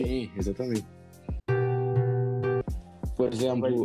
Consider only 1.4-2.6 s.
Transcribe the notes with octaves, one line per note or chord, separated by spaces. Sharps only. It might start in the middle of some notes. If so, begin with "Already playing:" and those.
B2 G4
B2
B2 G4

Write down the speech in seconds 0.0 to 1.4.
Sim, exatamente.